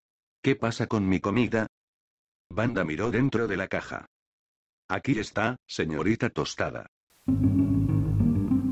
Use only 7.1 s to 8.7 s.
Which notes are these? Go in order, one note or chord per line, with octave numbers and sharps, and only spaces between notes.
G#1 C4
G2 C#4
G#1 C#4
G#1
G#1 D#3
G#1
G2 A#3
G2
C4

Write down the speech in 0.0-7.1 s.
¿Qué pasa con mi comida? Banda miró dentro de la caja. Aquí está, señorita tostada.